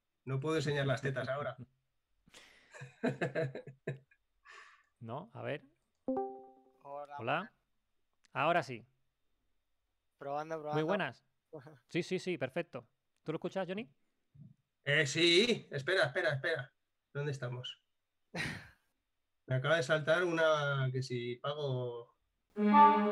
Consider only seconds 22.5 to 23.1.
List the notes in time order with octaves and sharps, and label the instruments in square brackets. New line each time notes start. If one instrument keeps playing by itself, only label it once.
[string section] G#3
[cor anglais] D4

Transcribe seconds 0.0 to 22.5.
No puedo enseñar las tetas ahora. No, a ver. Hola. Hola. Ahora sí. Probando, probando. Muy buenas. Sí, sí, sí, perfecto. ¿Tú lo escuchas, Johnny? Eh, sí, espera, espera, espera. ¿Dónde estamos? Me acaba de saltar una que si pago